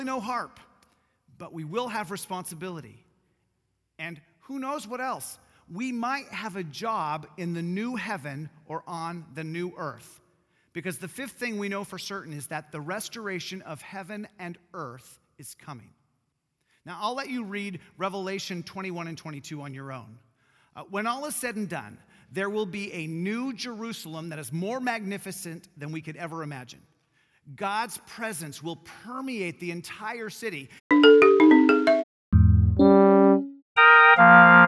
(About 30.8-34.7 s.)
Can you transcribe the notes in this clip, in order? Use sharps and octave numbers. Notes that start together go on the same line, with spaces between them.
D4
A4
G4
D#4
C4
G#4
E5
E2 G#2
G3 C#4
A#4 G5 A#5 D#6
F3 A#3 F5